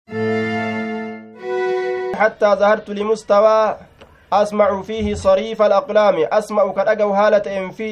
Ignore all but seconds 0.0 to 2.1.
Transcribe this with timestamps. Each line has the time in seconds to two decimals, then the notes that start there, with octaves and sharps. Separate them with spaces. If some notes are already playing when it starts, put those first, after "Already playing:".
0.12 A2 A4 F5
1.39 F#4 B4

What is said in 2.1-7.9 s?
حتى ظهرت لمستوى alaqlaami asma'u ka dhagahu haala ta'een fi